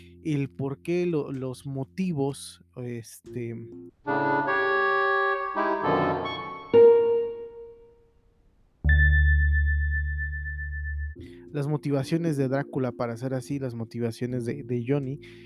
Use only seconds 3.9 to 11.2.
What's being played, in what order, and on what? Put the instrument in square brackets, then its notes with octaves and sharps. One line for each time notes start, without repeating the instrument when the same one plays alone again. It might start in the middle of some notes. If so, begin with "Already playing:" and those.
[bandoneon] A2 C#3 D4
G4 C#5
G#3 D#4 E4 G4
F#2 B2 D3 D#3 F3 A4
C#6
[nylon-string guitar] A#4
[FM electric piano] D2 A6